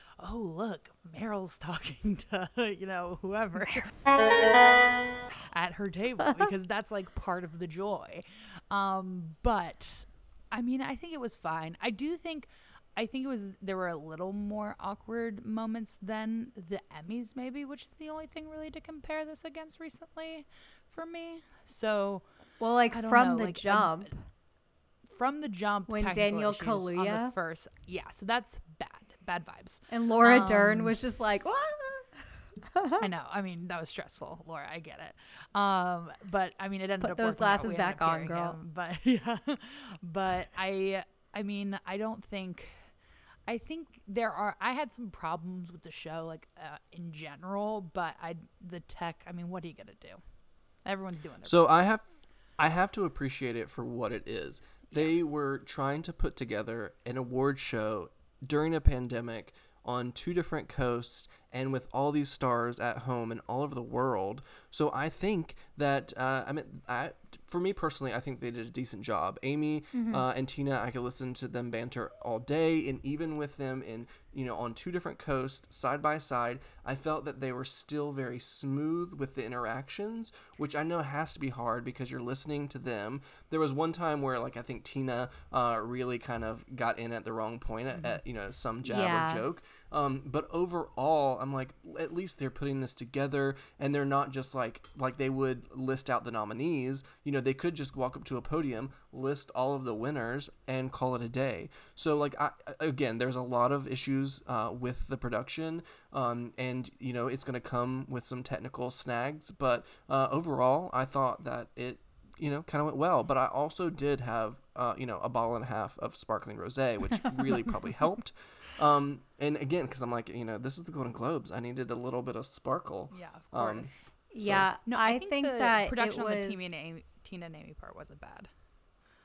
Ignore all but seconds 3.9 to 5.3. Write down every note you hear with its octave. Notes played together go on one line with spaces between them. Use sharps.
C#4
A3
A#4
A3
B3